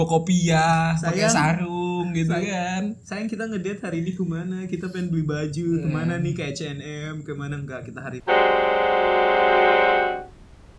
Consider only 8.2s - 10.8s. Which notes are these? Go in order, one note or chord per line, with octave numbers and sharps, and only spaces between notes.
F#3 G#3 C4 D4 F#4 G4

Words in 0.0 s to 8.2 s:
kopiah pakai sarung gitu Sayang. kan. Sayang kita ngedate hari ini ke mana? Kita pengen beli baju. Ke mana nih? Ke H&M ke mana? Enggak kita hari